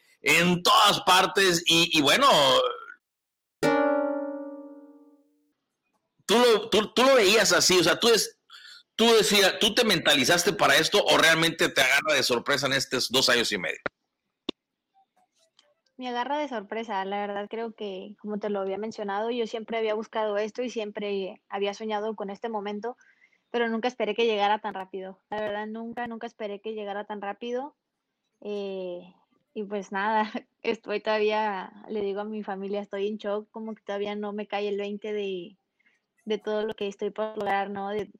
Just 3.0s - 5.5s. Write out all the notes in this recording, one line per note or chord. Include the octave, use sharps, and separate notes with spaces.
C#4 D4 A#4